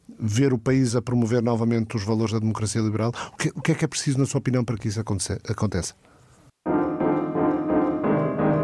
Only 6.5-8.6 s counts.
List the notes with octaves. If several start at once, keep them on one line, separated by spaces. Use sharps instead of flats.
D3 F3 C4 D#4
D3 F3 C4 D#4
D3 F3 C4 D#4
D3 F3 C4 D#4
C3 D#3 G#3 D4
C3 D#3 G#3 D4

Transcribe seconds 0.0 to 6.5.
ver o país a promover novamente os valores da democracia liberal? O que, o que é que é preciso, na sua opinião, para que isso aconteça?